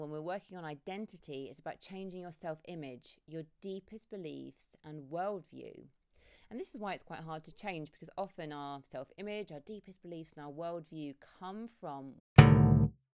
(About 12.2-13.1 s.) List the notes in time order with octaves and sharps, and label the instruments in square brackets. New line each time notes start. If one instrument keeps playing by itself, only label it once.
[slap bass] C2 A2 D3 D#3